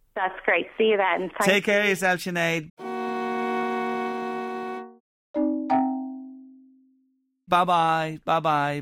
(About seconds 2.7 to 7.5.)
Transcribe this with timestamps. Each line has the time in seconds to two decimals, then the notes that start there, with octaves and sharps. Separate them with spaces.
2.83 A#3 F#4
5.34 C4 D#4 D5
5.70 C4 E5 F#5 G5 A#5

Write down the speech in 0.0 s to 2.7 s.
That's great. See you then. Thank Take care of yourself, Sinead.